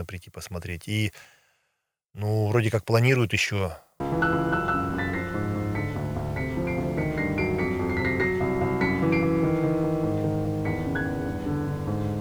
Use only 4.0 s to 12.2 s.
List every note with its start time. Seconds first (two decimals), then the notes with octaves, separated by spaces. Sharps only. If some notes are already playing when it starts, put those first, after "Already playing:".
Already playing: C#2
4.12 E3
4.22 E6 F#6
4.32 C#2
4.52 F#2 E6 F#6
4.68 E6 F#6
4.73 F#2
4.93 F#2
4.98 A6 B6
5.13 F3 A#6 C7
5.34 G#2
5.55 G#2
5.75 D3 B6 C#7
5.96 D2
6.16 D2
6.36 C3 B6 C#7
6.57 F3
6.67 C7 D7
6.78 D2
6.97 D#3 B6 C#7
7.18 G2 A#6 C7
7.38 F#3 C7 D7
7.59 F2 B6 C#7
7.79 F2
7.90 C7
7.97 B6
8.00 C3 A#6 C7
8.20 F#3 A#6 C7
8.40 C2
8.61 C2
8.81 F#2 B6 C#7
9.02 E3
9.12 C7 D7
9.22 E3
9.43 D#3
9.63 D#3
9.83 D#3
10.03 G#2
10.24 D#3
10.45 D#3
10.65 E2 B6 C#7
10.86 C#3
10.95 F#6 G#6
11.05 E2
11.26 G2
11.46 D3
11.67 D3
11.87 G#2